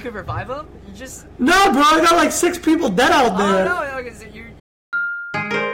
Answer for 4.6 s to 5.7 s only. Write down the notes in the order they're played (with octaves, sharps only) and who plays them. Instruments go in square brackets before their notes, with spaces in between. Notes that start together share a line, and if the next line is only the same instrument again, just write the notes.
[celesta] F6
[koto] G#3 G#4
[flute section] G#4 D5 [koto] A#4 C5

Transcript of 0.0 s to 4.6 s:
you could revive them? You just. no, bro. I got like six people dead out there. Oh no! Okay, so you,